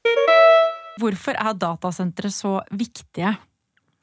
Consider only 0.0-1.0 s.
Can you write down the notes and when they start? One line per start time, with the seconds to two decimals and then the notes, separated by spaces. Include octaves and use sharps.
0.05 A#4
0.16 C#5
0.28 E5